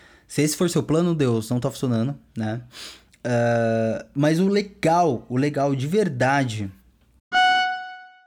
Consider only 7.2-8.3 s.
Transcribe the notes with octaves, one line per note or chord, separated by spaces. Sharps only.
F#5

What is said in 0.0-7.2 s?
Se esse for seu plano, Deus, não tá funcionando, né? Uh, mas o legal, o legal de verdade